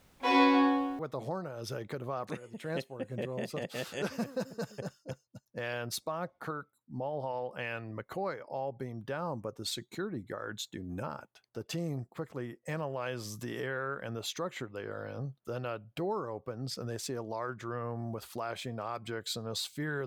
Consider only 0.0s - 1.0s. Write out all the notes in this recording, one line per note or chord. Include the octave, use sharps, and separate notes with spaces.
C#4 F#4 B4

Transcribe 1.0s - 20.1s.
with the horn his could have operated the transporter controls. so- and Spock, Kirk, Mulhall, and McCoy all beam down, but the security guards do not. The team quickly analyzes the air and the structure they are in. Then a door opens, and they see a large room with flashing objects and a sphere